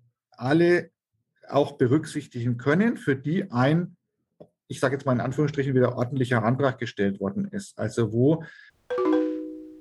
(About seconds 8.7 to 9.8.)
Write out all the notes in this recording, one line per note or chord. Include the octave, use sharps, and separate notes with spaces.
B4
F#4
D#4
B4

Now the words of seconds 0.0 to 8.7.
alle auch berücksichtigen können, für die ein, ich sage jetzt mal in Anführungsstrichen, wieder ordentlicher Antrag gestellt worden ist. Also wo,